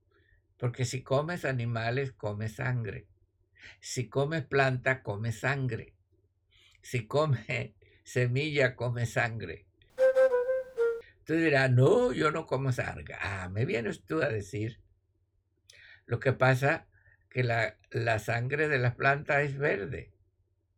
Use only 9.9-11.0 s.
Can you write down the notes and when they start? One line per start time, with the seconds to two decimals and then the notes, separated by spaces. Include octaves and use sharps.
9.99 C5
10.15 C5
10.31 B4
10.46 C5
10.77 A#4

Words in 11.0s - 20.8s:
Tú dirás, no, yo no como sangre. Ah, me vienes tú a decir. Lo que pasa que la, la sangre de las plantas es verde,